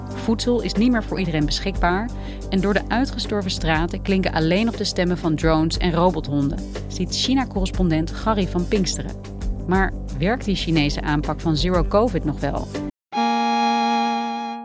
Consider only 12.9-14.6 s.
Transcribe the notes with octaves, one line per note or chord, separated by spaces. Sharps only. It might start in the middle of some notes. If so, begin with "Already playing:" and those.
A#3 G#5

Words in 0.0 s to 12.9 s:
Voedsel is niet meer voor iedereen beschikbaar en door de uitgestorven straten klinken alleen nog de stemmen van drones en robothonden, ziet China-correspondent Gary van Pinksteren. Maar werkt die Chinese aanpak van Zero Covid nog wel?